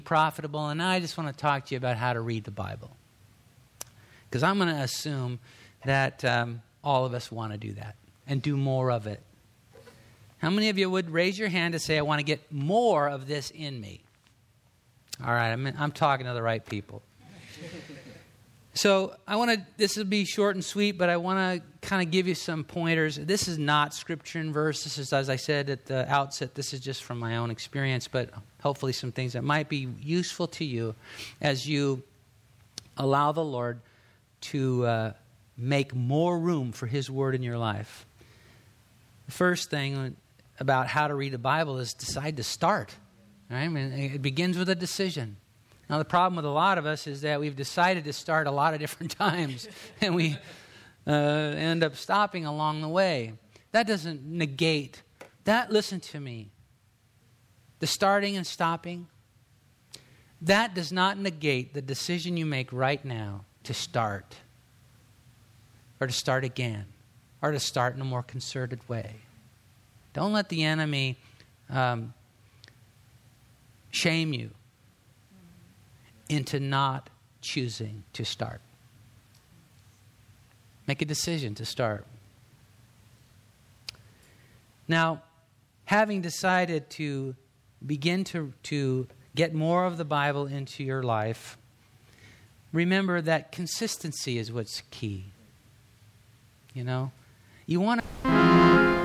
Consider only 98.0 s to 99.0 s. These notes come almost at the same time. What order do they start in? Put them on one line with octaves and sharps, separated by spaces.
C4 E3 G#3 F4 F3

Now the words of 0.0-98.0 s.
profitable, and I just want to talk to you about how to read the Bible. Because I'm going to assume that um, all of us want to do that and do more of it. How many of you would raise your hand to say, I want to get more of this in me? All right, I'm, I'm talking to the right people. So I want to. This will be short and sweet, but I want to kind of give you some pointers. This is not scripture and verse. This is, as I said at the outset, this is just from my own experience, but hopefully some things that might be useful to you as you allow the Lord to uh, make more room for His Word in your life. The first thing about how to read the Bible is decide to start. Right? Mean, it begins with a decision. Now, the problem with a lot of us is that we've decided to start a lot of different times, and we uh, end up stopping along the way. That doesn't negate that. Listen to me. The starting and stopping, that does not negate the decision you make right now to start or to start again or to start in a more concerted way. Don't let the enemy um, shame you into not choosing to start. Make a decision to start. Now, having decided to begin to, to get more of the Bible into your life, remember that consistency is what's key. You know? You want